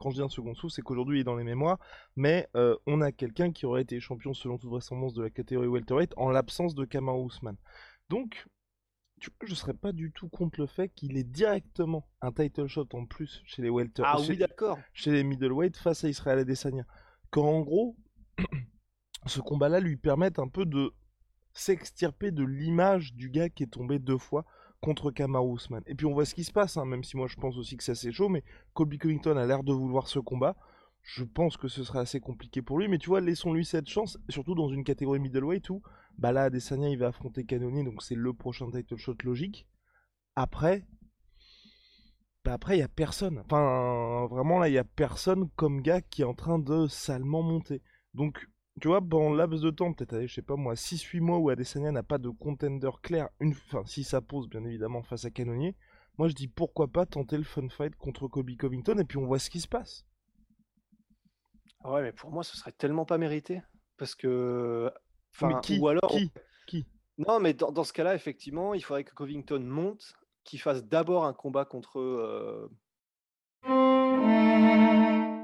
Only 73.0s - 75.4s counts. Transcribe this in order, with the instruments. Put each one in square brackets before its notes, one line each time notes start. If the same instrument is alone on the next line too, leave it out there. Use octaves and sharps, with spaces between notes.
[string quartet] C4
A3 D#4